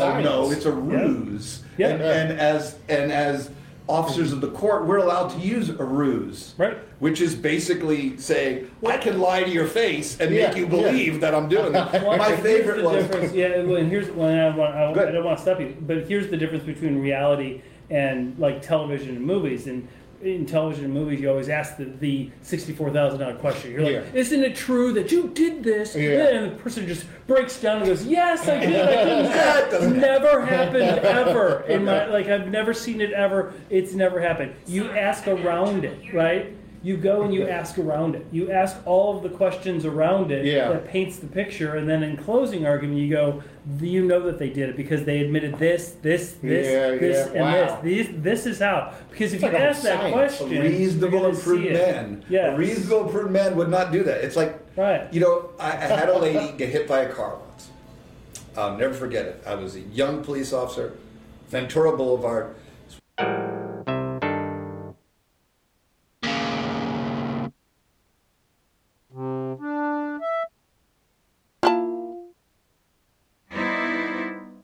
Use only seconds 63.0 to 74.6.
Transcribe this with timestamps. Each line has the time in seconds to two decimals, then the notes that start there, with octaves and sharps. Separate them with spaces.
63.18 A2 F3 G3 G#3 A#4 F#5
63.87 C2 C3 E5
64.22 G2 D#3 D4 D#4 A4
66.24 D#2 C#3
69.12 C3
69.59 D4
70.21 E5
71.63 A#3 E4 F4 A5
73.52 G3 B3 D#4 E4 C5 D5